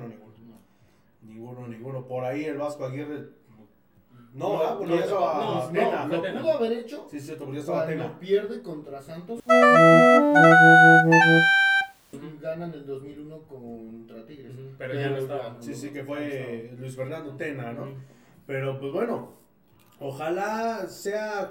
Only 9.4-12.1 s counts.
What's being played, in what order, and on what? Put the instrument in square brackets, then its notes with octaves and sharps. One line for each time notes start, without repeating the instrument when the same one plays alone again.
[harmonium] B3 [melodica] E5
[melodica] D5
[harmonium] E3 [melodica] E5
[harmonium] B3
D4
[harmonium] E3 [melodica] F#5
[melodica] E5
F#5
[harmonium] E3
E3
E3
[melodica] A5
[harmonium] E3 [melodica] G5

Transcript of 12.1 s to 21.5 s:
y gana en el 2001 contra Tigres. Pero ya no estaba. Sí, sí, que fue Luis Fernando Tena, ¿no? Pero, pues bueno, ojalá sea